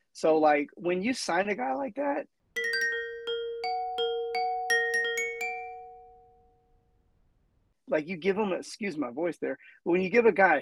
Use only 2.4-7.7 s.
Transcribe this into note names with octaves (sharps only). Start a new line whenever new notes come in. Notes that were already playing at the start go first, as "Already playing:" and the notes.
A#4 B6
A#6
G6
A#6
A#4
A#4
F#5
A#4
F#5
A#4 A#6
A#6
A#4
C#7
F#5 D7